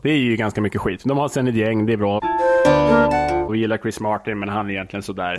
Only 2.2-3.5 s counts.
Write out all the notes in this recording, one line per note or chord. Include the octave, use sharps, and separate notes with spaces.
E4 F4 A5
C5
D2 B3 D4 F6
A#3 A4
F#5 A5
F3